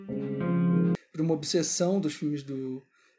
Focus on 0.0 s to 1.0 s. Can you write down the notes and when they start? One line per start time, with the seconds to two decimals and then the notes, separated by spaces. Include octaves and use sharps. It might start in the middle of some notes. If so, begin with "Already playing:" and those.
Already playing: G3
0.08 C#3 G#3 C4
0.40 C#3 F3 G#3 C4
0.72 D#3 G#3 C4 F4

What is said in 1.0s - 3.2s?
uma obsessão dos filmes do,